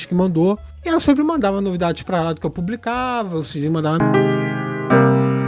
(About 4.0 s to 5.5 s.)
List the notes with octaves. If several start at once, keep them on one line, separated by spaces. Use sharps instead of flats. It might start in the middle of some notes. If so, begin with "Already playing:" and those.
Already playing: C3 D#3 G#3
G4
C3 G3 A#3